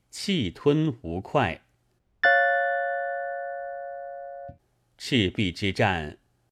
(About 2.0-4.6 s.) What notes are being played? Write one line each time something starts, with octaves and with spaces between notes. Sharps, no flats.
C#5 F5 F#6 A6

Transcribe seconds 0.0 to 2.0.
气吞吴快；